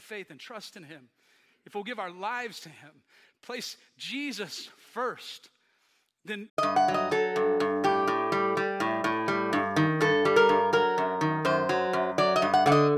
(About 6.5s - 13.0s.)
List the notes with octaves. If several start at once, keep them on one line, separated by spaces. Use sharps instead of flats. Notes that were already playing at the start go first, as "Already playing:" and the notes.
G2 D#5
F#5
F#3
D#5
F#3 A4
G2
G2
A2 G4
A2
G3
G3
A2
A2
G3
G2
D#3
G2 A4
G3
A#4
G2
F#3 A#4
F#2
D#3
F#2 C5
F#3
F#2
F#3 D5
D#5
G2
F#5
D3 F#5
D#5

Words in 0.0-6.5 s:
faith and trust in Him, if we'll give our lives to Him, place Jesus first, then,